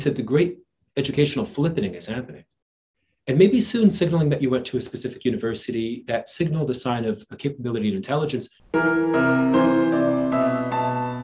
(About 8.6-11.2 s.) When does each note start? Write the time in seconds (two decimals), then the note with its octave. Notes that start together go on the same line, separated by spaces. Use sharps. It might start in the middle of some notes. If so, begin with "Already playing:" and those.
8.74 E3 A#4
9.14 C3 A#4
9.54 E3 C5
9.92 C3 D5
10.32 B2 E5
10.71 B2 A5